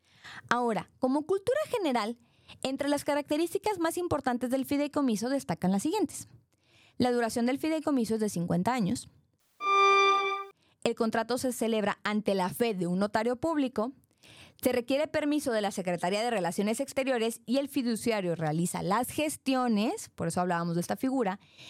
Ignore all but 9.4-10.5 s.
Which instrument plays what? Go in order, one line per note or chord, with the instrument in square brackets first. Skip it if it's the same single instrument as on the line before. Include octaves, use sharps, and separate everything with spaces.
[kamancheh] G4 D6